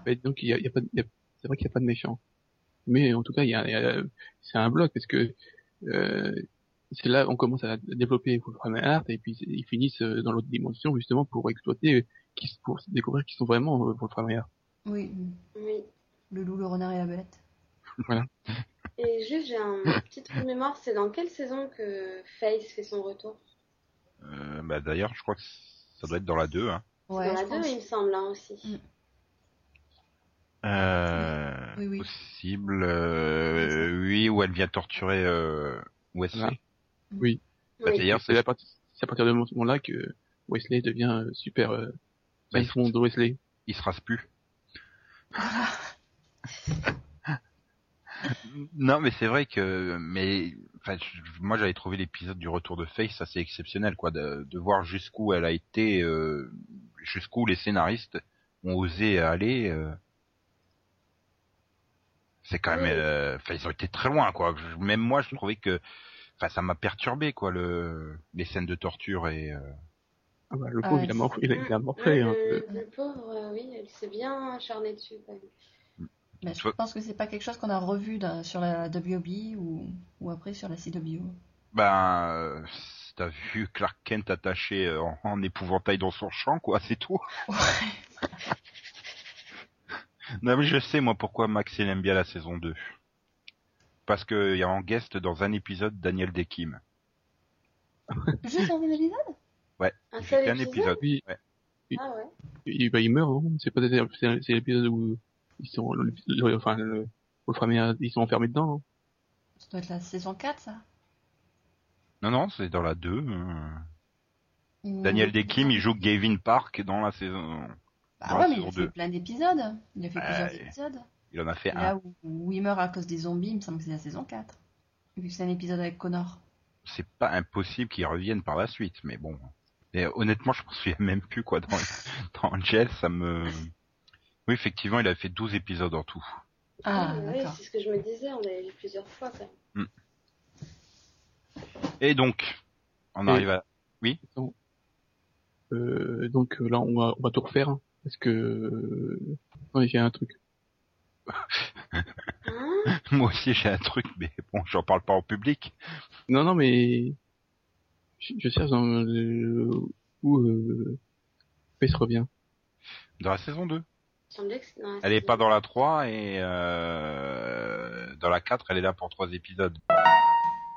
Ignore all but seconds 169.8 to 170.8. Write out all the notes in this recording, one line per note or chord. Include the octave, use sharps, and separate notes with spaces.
E5
F#5
A#5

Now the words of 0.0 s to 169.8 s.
Mais donc il y a, il y a pas, de- il y a- c'est vrai qu'il y a pas de méchant. Mais en tout cas, il y a, il y a- c'est un bloc parce que euh, c'est là on commence à développer Wolfram et Hart et puis ils finissent euh, dans l'autre dimension justement pour exploiter, euh, pour découvrir qui sont vraiment euh, Wolfram et Hart. Oui, Oui. le loup, le renard et la belette. Et juste, j'ai un petit trou de mémoire, c'est dans quelle saison que Face fait son retour? Euh, bah, d'ailleurs, je crois que ça doit être dans la 2, hein. Ouais, Dans la je 2, pense. il me semble, hein, aussi. Mm. Euh, Oui, oui. possible, euh, oui, où elle vient torturer, euh, Wesley. Voilà. Oui. Bah, Oui. d'ailleurs, C'est à, partir- c'est à partir de ce moment-là que Wesley devient euh, super euh, Bah, de Wesley. il se rase plus. non, mais c'est vrai que, mais, enfin, moi j'avais trouvé l'épisode du retour de Face assez exceptionnel, quoi, de, de voir jusqu'où elle a été, euh, jusqu'où les scénaristes ont osé aller. euh. c'est quand même, euh, enfin, ils ont été très loin, quoi. Même moi, je trouvais que, enfin, ça m'a perturbé, quoi, le, les scènes de torture et. euh, Ah bah, le Ah pauvre, ouais, il a mort, il a, il a Ouais, morflé. hein. le, le pauvre, euh, oui, elle s'est bien acharnée dessus. quand même. Mais je pense que c'est pas quelque chose qu'on a revu dans- sur la WB ou, ou après sur la CW. Ben, euh, t'as vu Clark Kent attaché euh, en, en épouvantail dans son champ, quoi, c'est tout. non mais je sais moi pourquoi Max il aime bien la saison 2. Parce que il y a en guest dans un épisode Daniel Dekim. Juste dans un épisode? Un Il seul fait qu'un épisode, épisode. Oui. Ouais. Ah ouais. Il, bah, il meurt, hein. c'est peut-être c'est l'épisode où ils sont, le, le- enfin, le, ils sont enfermés dedans. hein. Ça doit être la saison 4, ça. Non non, c'est dans la 2. euh. Ou- Daniel Dekim il joue Gavin Park dans la saison. Bah dans ouais, mais il a fait plein d'épisodes. Il a fait Ouais. plusieurs épisodes. Il en a fait Et là un. où, où il meurt à cause des zombies, il me semble que c'est la saison 4. Vu que c'est un épisode avec Connor. C'est pas impossible qu'il revienne par la suite, mais bon. Et honnêtement, je me souviens même plus quoi dans, dans Angel, ça me. Oui, effectivement, il a fait 12 épisodes en tout. Ah, oui, c'est ce que je me disais, on l'avait vu plusieurs fois quand même. Et donc, on Et- arrive à. Euh, donc là, on va, on va tout refaire, hein, parce que euh, non, il y a un truc. Hein Moi aussi, j'ai un truc, mais bon, j'en parle pas en public. Non, non, mais je, je cherche dans le, où euh, Face revient. Dans la saison 2. Il me semblait que c'était dans la Elle est saison. pas dans la 3 et euh, dans la 4, elle est là pour trois épisodes,